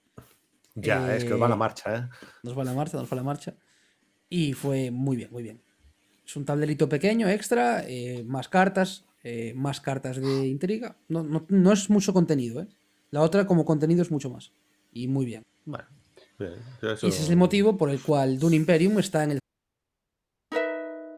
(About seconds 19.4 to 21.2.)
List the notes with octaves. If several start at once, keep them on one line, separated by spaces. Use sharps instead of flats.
D#4 A#4 B4 E5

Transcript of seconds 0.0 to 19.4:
Ya, es que os va la marcha, ¿eh? Nos va a la marcha, nos va la marcha. Y fue muy bien, muy bien. Es un tablerito pequeño, extra, eh, más cartas, eh, más cartas de intriga. No, no- no es mucho contenido, ¿eh? La otra como contenido es mucho más. Y muy bien. Bueno, bien, eso- Y ese es el motivo por el cual Dune Imperium está en el